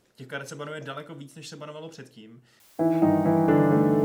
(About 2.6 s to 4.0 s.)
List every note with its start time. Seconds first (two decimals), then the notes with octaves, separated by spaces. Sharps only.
2.79 D#3 E3 E4
3.02 G2 D#3 D#4
3.25 G2 E3 E4
3.48 D3 D#3 D4
3.71 D#3 A3